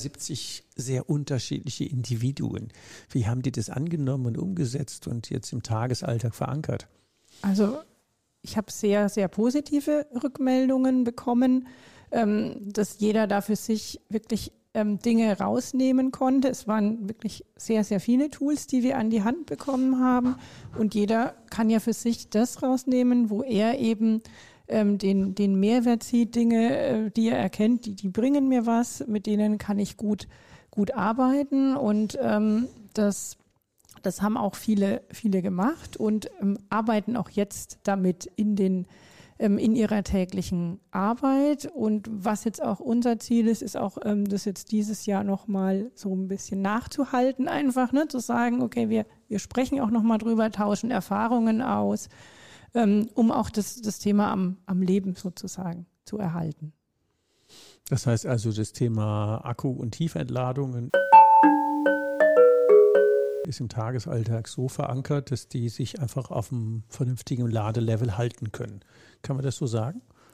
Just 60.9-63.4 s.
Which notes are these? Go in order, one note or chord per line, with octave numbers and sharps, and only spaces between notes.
C#5
A5
D4
C#5
D#5
B4
G#4
C#5